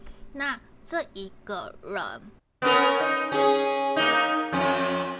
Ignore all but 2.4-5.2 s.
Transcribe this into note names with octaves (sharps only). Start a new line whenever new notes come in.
B3 C#4 A#4
D#4
C#4 G#4
A#3 D#4
F2 C#4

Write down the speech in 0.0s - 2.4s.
那这一个人